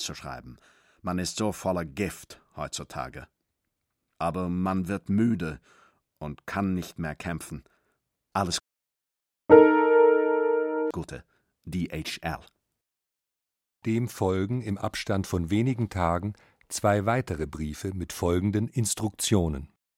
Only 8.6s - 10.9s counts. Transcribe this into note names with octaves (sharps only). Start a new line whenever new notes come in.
D#4 A4 A#4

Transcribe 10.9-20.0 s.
Gute, DHL. Dem folgen im Abstand von wenigen Tagen zwei weitere Briefe mit folgenden Instruktionen.